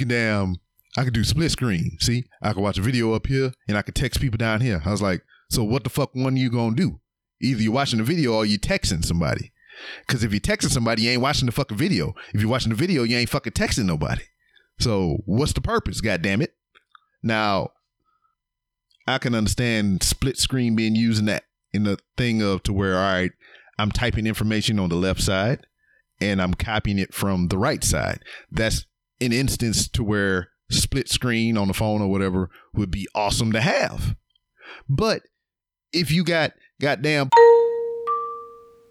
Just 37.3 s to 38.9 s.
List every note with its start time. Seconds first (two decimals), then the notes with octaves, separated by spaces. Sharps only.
37.32 A#4 A#5
38.07 D6